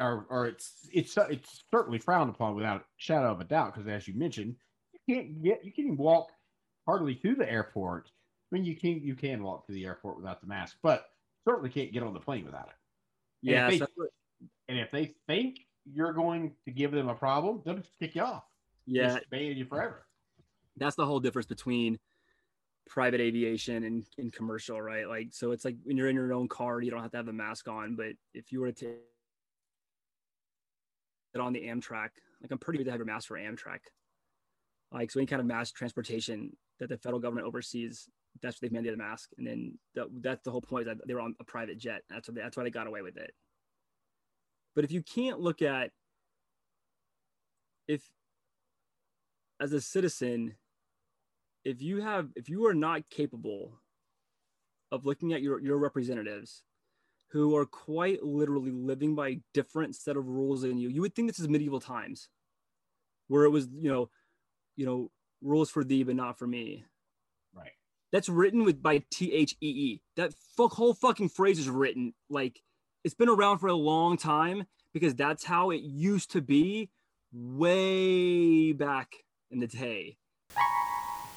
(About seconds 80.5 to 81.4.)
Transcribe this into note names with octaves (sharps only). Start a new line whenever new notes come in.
G#5 A#5 B5 C#6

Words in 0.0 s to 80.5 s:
Or, or it's, it's, it's certainly frowned upon without shadow of a doubt. Because as you mentioned, can't get you can't even walk hardly to the airport. I mean, you can you can walk to the airport without the mask, but certainly can't get on the plane without it. Yeah, and if, they, and if they think you're going to give them a problem, they'll just kick you off. Yeah, just ban you forever. That's the whole difference between private aviation and, and commercial, right? Like, so it's like when you're in your own car, you don't have to have a mask on. But if you were to take it on the Amtrak, like I'm pretty good to have your mask for Amtrak like so any kind of mass transportation that the federal government oversees that's what they've mandated a mask. And then the, that's the whole point is that they were on a private jet. That's what they, that's why they got away with it. But if you can't look at if as a citizen if you have if you are not capable of looking at your your representatives who are quite literally living by a different set of rules than you you would think this is medieval times where it was you know you know, rules for thee, but not for me. Right. That's written with by T H E E. That fuck whole fucking phrase is written like it's been around for a long time because that's how it used to be way back in the day.